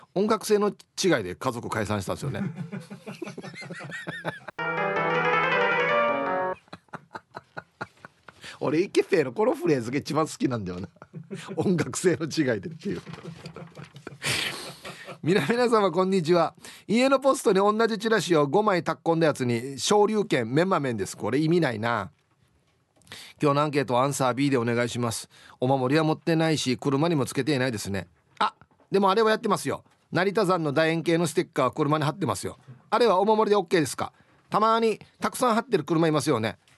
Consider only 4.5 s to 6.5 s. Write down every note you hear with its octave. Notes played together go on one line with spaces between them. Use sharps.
E3 A#4
G3 G#4
E3 A4
A#4
B3 B4
G#4
E3 A4
C5
G3 B4
A#4
E3 B4
C#5
A#3 D5
C#3
F#3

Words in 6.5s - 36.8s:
俺イケペイのこのフレーズが一番好きなんだよな。音楽性の違いでっていう。皆皆様こんにちは 家のポストに同じチラシを5枚タッコんだやつに昇竜拳メンマ麺ですこれ意味ないな 今日のアンケートアンサー B でお願いしますお守りは持ってないし車にもつけていないですね でもあれはやってますよ。成田山の楕円形のステッカーは車に貼ってますよ。あれはお守りで OK ですか？たまにたくさん貼ってる車いますよね。